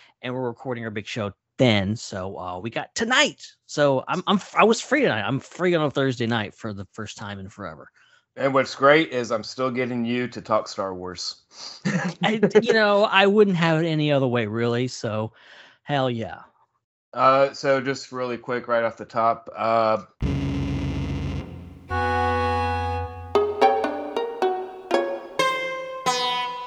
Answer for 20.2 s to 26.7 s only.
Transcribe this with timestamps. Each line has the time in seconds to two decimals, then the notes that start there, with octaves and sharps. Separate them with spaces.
20.22 C2 F2 C#3
21.90 F2 B3 F#4 G#5
23.35 G#4
23.62 A4 C#5 G5
23.84 D4
24.16 A#4
24.42 F#4
24.91 F4 C#5
25.39 C5
26.06 B3